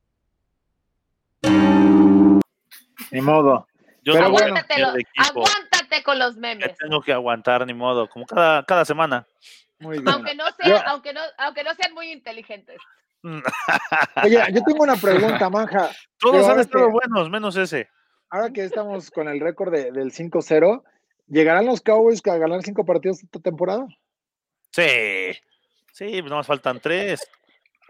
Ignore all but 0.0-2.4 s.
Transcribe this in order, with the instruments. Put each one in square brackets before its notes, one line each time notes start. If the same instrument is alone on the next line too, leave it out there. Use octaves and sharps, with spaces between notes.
[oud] G2 C#4 [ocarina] D#4